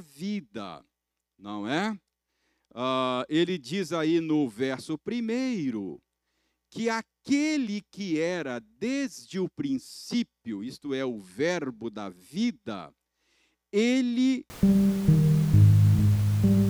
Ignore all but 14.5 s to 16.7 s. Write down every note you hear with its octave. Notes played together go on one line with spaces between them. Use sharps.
G3
D#3
G#2
G#2
G3